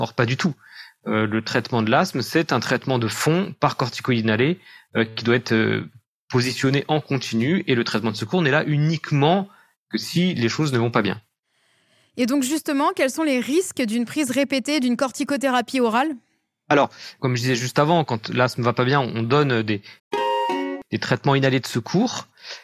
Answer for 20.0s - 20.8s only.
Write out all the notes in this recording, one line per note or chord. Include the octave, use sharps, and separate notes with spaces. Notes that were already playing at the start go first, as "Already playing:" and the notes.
G#4 C5 A#5
C#4 F#4